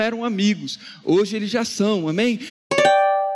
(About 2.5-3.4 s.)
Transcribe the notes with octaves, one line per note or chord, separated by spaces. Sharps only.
C#5
D5
G5